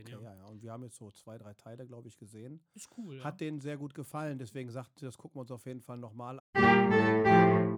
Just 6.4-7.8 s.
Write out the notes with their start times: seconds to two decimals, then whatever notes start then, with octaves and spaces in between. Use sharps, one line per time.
6.56 A#2 G3 A#3 G4
6.90 A2 A3 A4
7.24 A2 F3 A3 G4